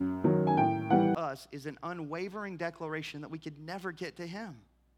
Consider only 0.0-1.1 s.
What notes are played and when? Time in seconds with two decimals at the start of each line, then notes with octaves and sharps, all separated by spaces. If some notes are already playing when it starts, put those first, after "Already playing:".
Already playing: F#2
0.24 D#3 F#3
0.47 G#5
0.57 A2 G5
0.90 E3 G3 F#5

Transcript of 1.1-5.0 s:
us is an unwavering declaration that we could never get to Him.